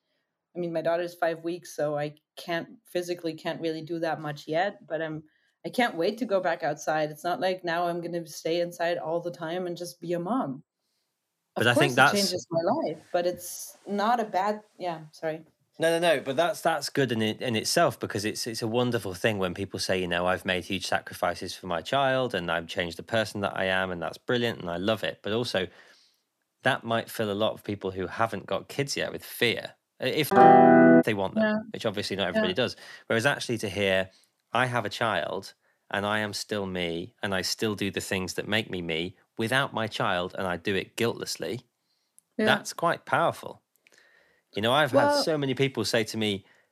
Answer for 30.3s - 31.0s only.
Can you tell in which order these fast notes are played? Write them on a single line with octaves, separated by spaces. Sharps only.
G3 B2 E3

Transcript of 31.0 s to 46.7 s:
they want them, yeah. which obviously not everybody yeah. does. Whereas actually to hear, I have a child and I am still me and I still do the things that make me me without my child and I do it guiltlessly, yeah. that's quite powerful. You know, I've well, had so many people say to me,